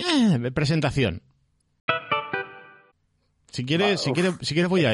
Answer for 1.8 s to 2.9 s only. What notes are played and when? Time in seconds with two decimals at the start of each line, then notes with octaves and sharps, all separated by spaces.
1.89 B4 E5
2.12 A4 D5
2.33 G4 B4